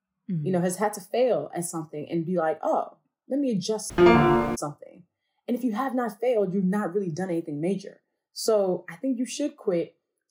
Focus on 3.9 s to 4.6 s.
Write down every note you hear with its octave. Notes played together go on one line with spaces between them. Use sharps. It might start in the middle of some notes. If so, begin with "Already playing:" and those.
F3
A#3
D3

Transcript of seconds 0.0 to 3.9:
mm-hmm. you know, has had to fail at something and be like, oh, let me adjust